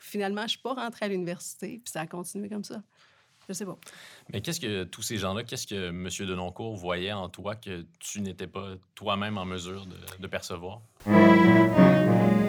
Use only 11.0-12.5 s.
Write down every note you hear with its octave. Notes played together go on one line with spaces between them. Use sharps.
G#2 D#3 F#3 E4
A#2 F#3
E2 C#3 F#3 D#4
A#2 F#3 G#3